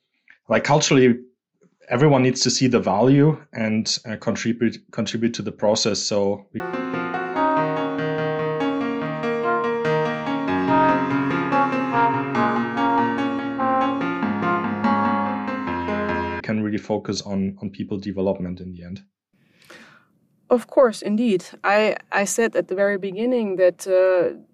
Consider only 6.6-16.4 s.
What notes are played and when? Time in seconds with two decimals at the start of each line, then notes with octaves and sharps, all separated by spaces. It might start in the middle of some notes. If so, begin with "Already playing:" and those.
Already playing: F3 F#4
6.73 C4
6.94 F3
7.14 F#4
7.35 C#4 D#4
7.57 D#3
7.76 C#4
7.98 D#3
8.18 D#3
8.39 D#3
8.60 C#4
8.81 A#3
9.01 D#3
9.23 A#3
9.43 A#3 F4
9.64 A#3
9.85 D#3
10.05 A#3
10.26 C#4
10.48 F#2
10.68 C#3 D#4
10.88 C4
11.10 C#3
11.30 F3
11.52 C4 C#4
11.72 C4
11.93 C#3 A#3
12.14 C#3
12.35 A#2 G#3
12.56 A#2
12.76 A#3 C#4
12.98 A#2
13.18 C#4
13.39 C#4
13.59 A#2 C4
13.81 C#4
14.01 F3
14.23 G#2
14.42 F3 F4
14.64 G#2
14.84 G#2 C#4
15.05 G#2
15.26 C4
15.47 C4
15.67 F2
15.88 G#3
16.09 F2